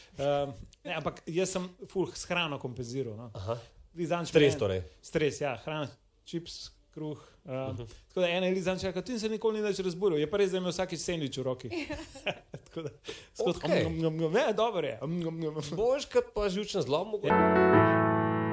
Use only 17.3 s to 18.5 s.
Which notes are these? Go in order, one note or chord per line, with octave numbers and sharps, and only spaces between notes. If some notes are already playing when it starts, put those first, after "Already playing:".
Already playing: F#2 F#3 A3 A4 B4
E4
F#4
A2 E3 A3 A4